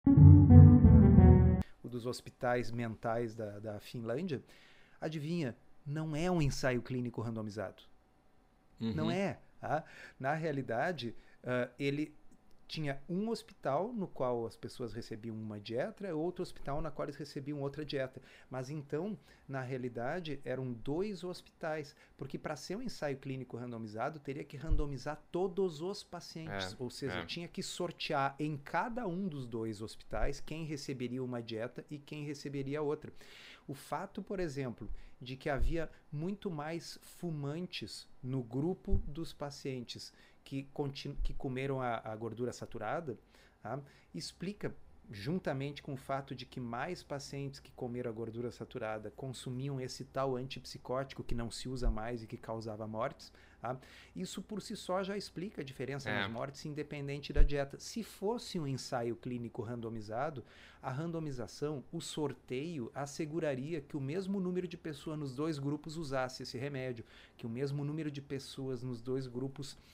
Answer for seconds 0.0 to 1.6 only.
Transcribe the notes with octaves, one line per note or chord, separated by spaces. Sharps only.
C#4
F#2 D3 D4
F#2 D3 B3
B3
E2 B2 A3
G3
E2 B2 F#3